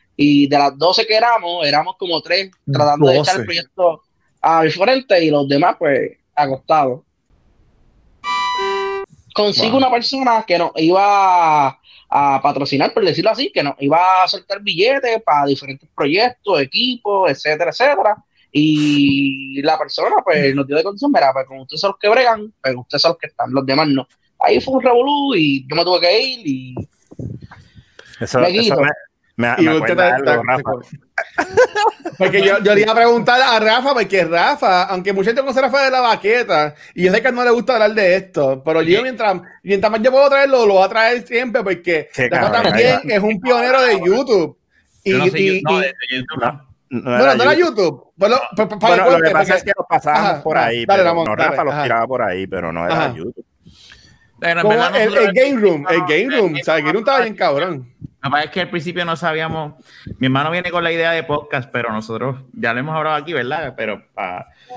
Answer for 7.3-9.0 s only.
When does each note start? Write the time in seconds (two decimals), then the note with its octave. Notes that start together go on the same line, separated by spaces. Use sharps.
8.25 B5 D6
8.57 G4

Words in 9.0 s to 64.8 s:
Consigo Wow. una persona que nos iba a, patrocinar, por decirlo así, que nos iba a soltar billetes para diferentes proyectos, equipos, etcétera, etcétera. Y la persona pues nos dio de condición, mira, pues con ustedes son los que bregan, pero ustedes son los que están, los demás no. Ahí fue un revolú y yo me tuve que ir y Eso, Me eso me, me, Y me usted acuerda está- algo, Rafa. Porque yo, yo le iba a preguntar a Rafa, porque Rafa, aunque mucha gente conoce a Rafa de la baqueta, y yo sé que no le gusta hablar de esto, pero yo mientras, mientras más yo puedo traerlo, lo voy a traer siempre, porque Rafa cabrón, también es un pionero de YouTube. Y, Yo no sé, y- yo- no, y- de- de YouTube no. No bueno, no era YouTube. Bueno, pa- pa- para Bueno, lo que pasa porque- es que los pasábamos Ajá, por ahí, Dale, pero Ramón, no, dale, Rafa los ajá. tiraba por ahí, pero no era Ajá. YouTube. Pero en como verdad el, el Game Room, el Game Room, o sea, el Game Room estaba bien cabrón. Lo que es que al principio no sabíamos. Mi hermano viene con la idea de podcast, pero nosotros ya lo hemos hablado aquí, ¿verdad? Pero para